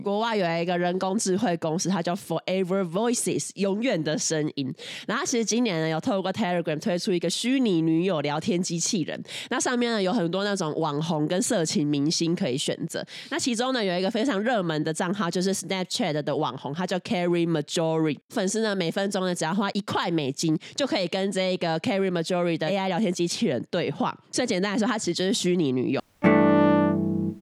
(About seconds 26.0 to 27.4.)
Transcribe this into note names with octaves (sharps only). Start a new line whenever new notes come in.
G2 E3 A3 D4